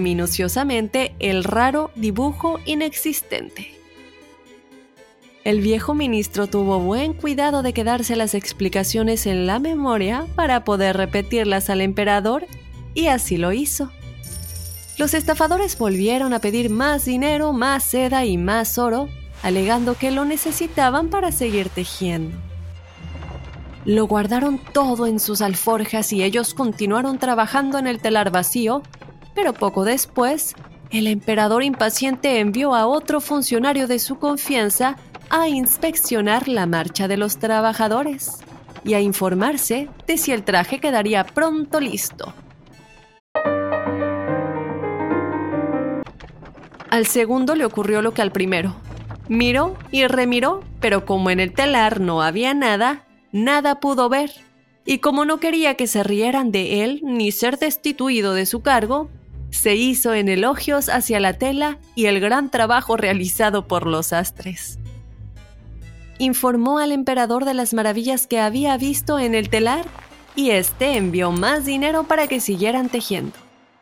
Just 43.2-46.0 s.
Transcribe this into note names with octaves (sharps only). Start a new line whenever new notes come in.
D#5
G2 D5
D#5
G2
D5
D#3 C5
A#4
G2
G#4
D#4
G2 F4
D#4
D#3 D4
C4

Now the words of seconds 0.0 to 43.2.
minuciosamente el raro dibujo inexistente. El viejo ministro tuvo buen cuidado de quedarse las explicaciones en la memoria para poder repetirlas al emperador y así lo hizo. Los estafadores volvieron a pedir más dinero, más seda y más oro, alegando que lo necesitaban para seguir tejiendo. Lo guardaron todo en sus alforjas y ellos continuaron trabajando en el telar vacío, pero poco después, el emperador impaciente envió a otro funcionario de su confianza a inspeccionar la marcha de los trabajadores y a informarse de si el traje quedaría pronto listo.